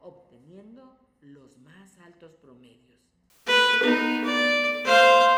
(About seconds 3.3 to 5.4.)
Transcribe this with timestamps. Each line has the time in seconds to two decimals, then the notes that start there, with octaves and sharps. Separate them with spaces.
3.47 B4
3.82 B3 D#4
4.25 D5
4.86 C5 F5